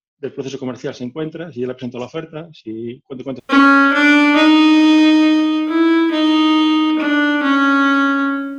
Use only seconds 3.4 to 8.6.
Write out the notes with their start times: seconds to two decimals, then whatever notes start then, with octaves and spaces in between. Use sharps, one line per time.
3.50 C#4
3.93 D4
4.37 D#4
5.68 E4
6.11 D#4
6.99 D4
7.43 C#4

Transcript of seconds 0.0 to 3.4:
del proceso comercial se encuentra, si ya le ha presentado la oferta, si cuánto, cuánto